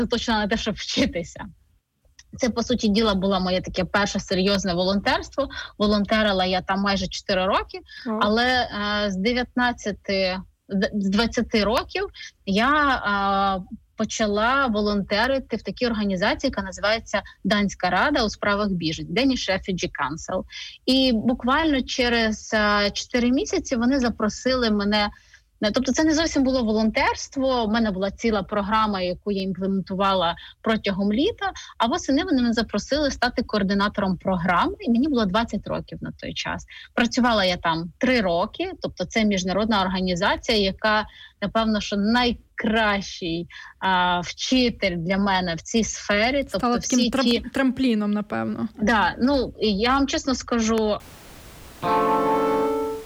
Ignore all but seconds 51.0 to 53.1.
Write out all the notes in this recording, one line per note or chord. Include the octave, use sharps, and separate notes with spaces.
F3 A3 C#4 D4 A4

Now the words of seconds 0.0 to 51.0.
заточена на те, щоб вчитися. Це по суті діла було моє таке перше серйозне волонтерство. Волонтерила я там майже 4 роки, але е, з 19, з 20 років я е, почала волонтерити в такій організації, яка називається Данська Рада у справах біжень Danish Refugee Council. І буквально через е, 4 місяці вони запросили мене. Е, тобто, це не зовсім було волонтерство. У мене була ціла програма, яку я імплементувала протягом літа. А восени вони мене запросили стати координатором програми, і мені було 20 років на той час. Працювала я там 3 роки, тобто це міжнародна організація, яка напевно що найкращий а, вчитель для мене в цій сфері. Тобто Стала всі таким ті... трампліном, напевно. Да, ну я вам чесно скажу,